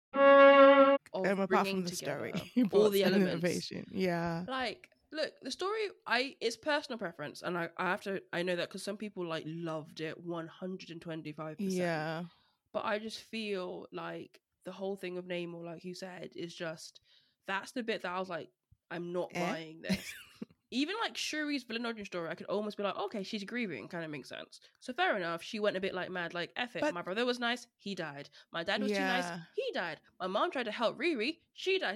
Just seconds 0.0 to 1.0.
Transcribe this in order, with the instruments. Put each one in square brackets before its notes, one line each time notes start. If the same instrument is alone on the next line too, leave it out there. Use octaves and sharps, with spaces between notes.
[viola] C#4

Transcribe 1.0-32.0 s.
Um, apart from the story, all the elements. ovation. Yeah. like look the story i it's personal preference and i, I have to i know that because some people like loved it 125% Yeah. but i just feel like the whole thing of namor like you said is just that's the bit that i was like i'm not Eh? buying this even like shuri's villain origin story i could almost be like okay she's grieving kind of makes sense. So fair enough she went a bit like mad like F it But- my brother was nice he died. My dad was too nice he died. My mom tried to help riri she died.